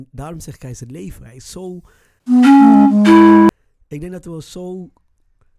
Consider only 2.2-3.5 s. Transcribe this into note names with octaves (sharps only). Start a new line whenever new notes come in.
B3
C#4
A3
G#3
G#3
E4